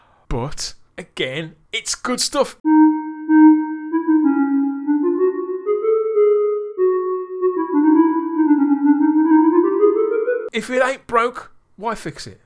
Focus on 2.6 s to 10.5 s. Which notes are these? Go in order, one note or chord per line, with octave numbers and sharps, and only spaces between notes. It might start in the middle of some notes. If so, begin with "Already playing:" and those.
D#4
D#4
E4
D#4
C#4
D4
F4
F#4
G#4
A4
G#4
F#4
F#4
E4
D4
D#4
E4
D#4
D4
C#4
C#4
D4
D#4
D#4
E4
D#4
E4
F4
G4
G#4
A4
A#4
B4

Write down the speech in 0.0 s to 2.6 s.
But again, it's good stuff.